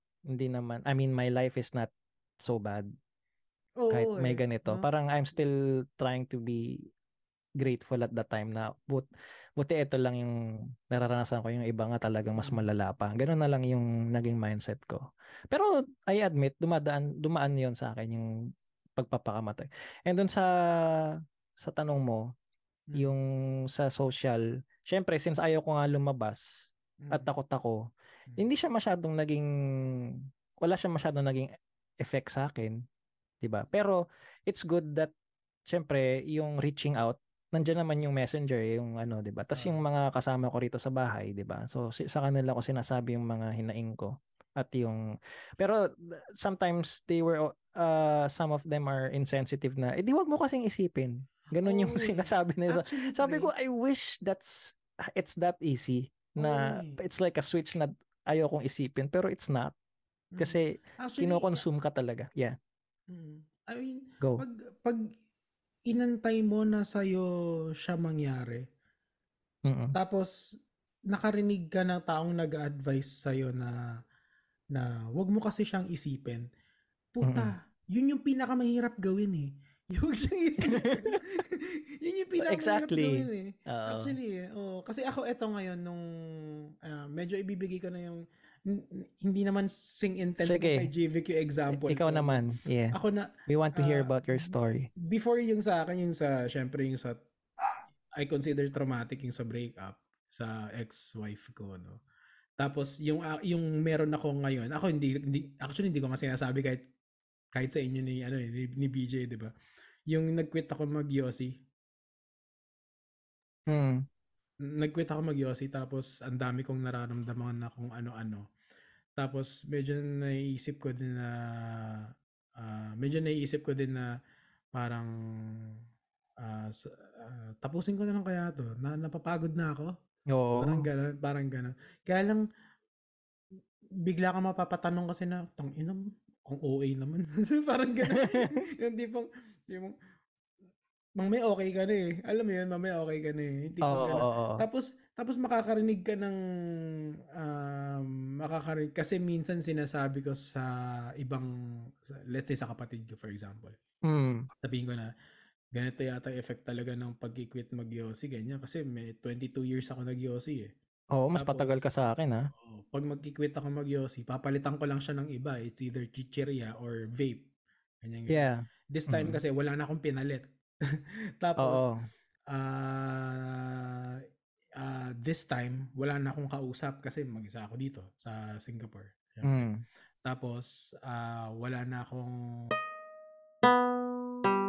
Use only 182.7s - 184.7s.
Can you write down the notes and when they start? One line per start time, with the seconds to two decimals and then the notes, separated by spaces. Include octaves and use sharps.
182.71 D#5
183.63 B3
184.44 G3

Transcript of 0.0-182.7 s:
hindi naman, I mean, my life is not so bad. Oo, kahit may eh, ganito. No? Parang I'm still trying to be grateful at the time na but buti ito lang yung nararanasan ko yung iba nga talagang mas mm. malala pa. Ganun na lang yung naging mindset ko. Pero I admit dumadaan dumaan yon sa akin yung pagpapakamatay. And dun sa sa tanong mo hmm. yung sa social, syempre since ayaw ko nga lumabas hmm. at takot ako, hmm. hindi siya masyadong naging wala siya masyadong naging effect sa akin, 'di ba? Pero it's good that syempre yung reaching out nandiyan naman yung messenger, yung ano, 'di ba? Tapos yung mga kasama ko rito sa bahay, 'di ba? So sa kanila ko sinasabi yung mga hinaing ko at yung pero sometimes they were uh some of them are insensitive na, eh di wag mo kasing isipin. Ganun oh, yung sinasabi nila. Sabi ko, I wish that's it's that easy na oh, it's like a switch na ayaw kong isipin pero it's not. Kasi Actually, kino-consume ka talaga. Yeah. Mm. I mean, Go. pag pag inantay mo na sa'yo siya mangyari. Mm. Tapos, nakarinig ka ng taong nag-advise sa'yo na na wag mo kasi siyang isipin. Puta, yun yung pinakamahirap gawin eh. Yung siyang isipin. yun yung pinakamahirap Exactly. gawin eh. Oo. Actually, oh, kasi ako eto ngayon nung ah, medyo ibibigay ko na yung hindi naman sing intense Sige. kay JVQ example. Ikaw ko. naman. Yeah. Ako na We want to hear ah, about your story. before yung sa akin yung sa syempre yung sa I consider traumatic yung sa breakup sa ex-wife ko no. Tapos yung ah, yung meron ako ngayon, ako hindi, hindi actually hindi ko nga sinasabi kahit kahit sa inyo ni ano eh, ni, ni BJ, 'di ba? Yung nag-quit ako mag-Yossi. Hmm. Nag-quit ako mag-Yossi tapos ang dami kong nararamdaman na kung ano-ano. Tapos medyo naiisip ko din na ah, medyo naiisip ko din na parang sa- ah, tapusin ko na lang kaya to. Na, napapagod na ako. Oo. Parang gano'n, parang gano'n. Kaya lang bigla ka mapapatanong kasi na tang ina mo, ang OA naman. parang gano'n. yung tipong tipong mamaya okay ka na eh. Alam mo yun, mamaya okay ka na eh. Yung tipong Oo, gano'n. oo, oo. Tapos tapos makakarinig ka ng um, makakarinig kasi minsan sinasabi ko sa ibang sa- let's say sa kapatid ko for example. Hmm. Sabihin ko na ganito yata yung effect talaga ng pag-quit mag-Yossi ganyan kasi may 22 years ako nag-Yossi eh. Oo, mas Tapos- patagal ka sa akin ha. Oh, pag mag-quit ako mag-Yossi, papalitan ko lang siya ng iba. It's either chichirya or vape. Ganyan, ganyan. Yeah. This time Mhm. kasi wala na akong pinalit. Tapos Oo. ah ah, this time, wala na akong kausap kasi mag-isa ako dito sa Singapore. Hmm. Tapos, ah, wala na akong,